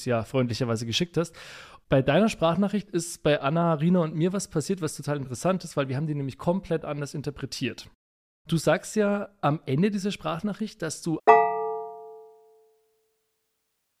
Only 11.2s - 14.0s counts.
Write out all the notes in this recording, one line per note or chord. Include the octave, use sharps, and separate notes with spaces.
A4 F5 G#5 A#5 D6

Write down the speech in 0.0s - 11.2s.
ja freundlicherweise geschickt hast. Bei deiner Sprachnachricht ist bei Anna, Rina und mir was passiert, was total interessant ist, weil wir haben die nämlich komplett anders interpretiert. Du sagst ja am Ende dieser Sprachnachricht, dass du